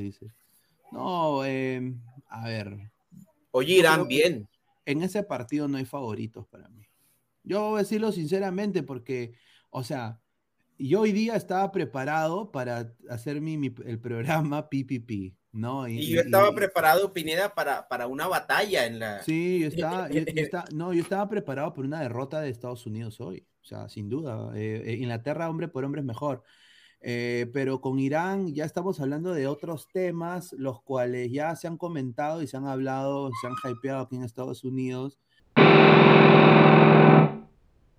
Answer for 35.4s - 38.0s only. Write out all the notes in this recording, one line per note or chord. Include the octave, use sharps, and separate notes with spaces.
D#3 A3 F4 G4